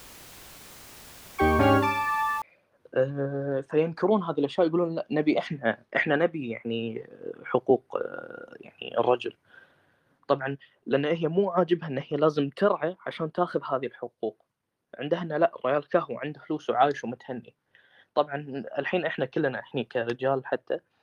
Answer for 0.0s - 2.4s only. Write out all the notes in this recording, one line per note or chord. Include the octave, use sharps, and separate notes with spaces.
D#2 D#4 G4 G5 C#6
G#2 C#4 D4 G4 C#5 F6
A5 D6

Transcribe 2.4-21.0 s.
آه، فينكرون هذه الأشياء يقولون لا نبي إحنا إحنا نبي يعني حقوق آه، يعني الرجل. طبعا لأن هي مو عاجبها إن هي لازم ترعى عشان تأخذ هذه الحقوق. عندها انه لا الرجال كهو عنده فلوس وعايش ومتهني. طبعا الحين إحنا كلنا إحنا كرجال حتى